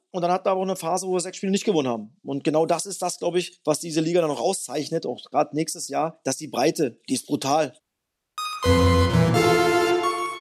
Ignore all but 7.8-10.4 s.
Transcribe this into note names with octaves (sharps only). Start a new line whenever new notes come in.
D#6
F2 B4 C6
A#2 E3
F4 A4 F5
C#6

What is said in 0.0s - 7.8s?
Und dann wir aber auch eine Phase, wo wir sechs Spiele nicht gewonnen haben. Und genau das ist das, glaube ich, was diese Liga dann noch auszeichnet, auch gerade nächstes Jahr, dass die Breite, die ist brutal.